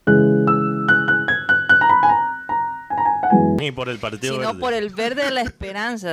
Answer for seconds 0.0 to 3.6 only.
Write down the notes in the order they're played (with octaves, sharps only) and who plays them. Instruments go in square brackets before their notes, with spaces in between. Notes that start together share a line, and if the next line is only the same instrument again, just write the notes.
[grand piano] C#3 E3 G#3 F#6
E6
F#6
F#6
G#6
F#6
F#6
A#5
B5
G#5
A#5
A#5
G#5
A#5
G#5
F#5
F#2 E3 G#3 B3 E4 G#5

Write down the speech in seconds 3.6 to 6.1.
Ni por el partido sino verde. por el verde de la esperanza,